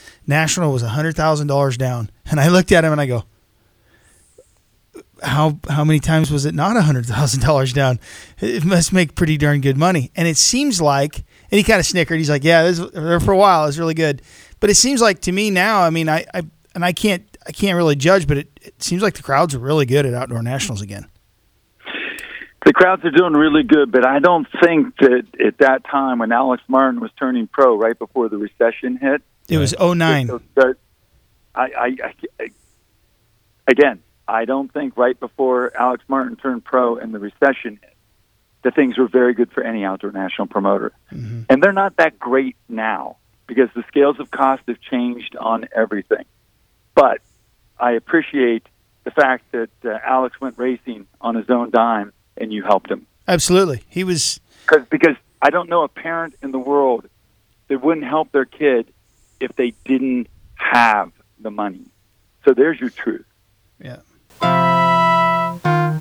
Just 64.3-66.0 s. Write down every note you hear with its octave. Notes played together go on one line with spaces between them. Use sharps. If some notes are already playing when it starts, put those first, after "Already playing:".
C3 F3 E5 F5 B5
D#3 F4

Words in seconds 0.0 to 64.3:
national was hundred thousand dollars down." And I looked at him and I go, how how many times was it not a hundred thousand dollars down? It must make pretty darn good money. And it seems like, and he kind of snickered. He's like, "Yeah, this for a while. It's really good." But it seems like to me now, I mean, I, I and I can't I can't really judge, but it, it seems like the crowds are really good at outdoor nationals again. The crowds are doing really good, but I don't think that at that time when Alex Martin was turning pro, right before the recession hit, It was 09. So I, I, I, again, I don't think right before Alex Martin turned pro and the recession hit, that things were very good for any outdoor national promoter. And they're not that great now because the scales of cost have changed on everything. But I appreciate the fact that uh, Alex went racing on his own dime and you helped him. Absolutely, he was. Cause, because I don't know a parent in the world that wouldn't help their kid if they didn't have the money. So there's your truth. Yeah.